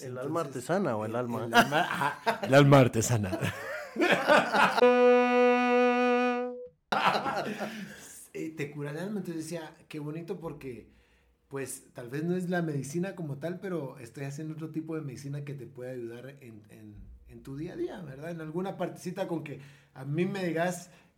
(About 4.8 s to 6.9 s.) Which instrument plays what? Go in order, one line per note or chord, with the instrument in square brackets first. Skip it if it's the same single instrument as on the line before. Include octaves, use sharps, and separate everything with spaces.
[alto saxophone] B3 [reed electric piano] B4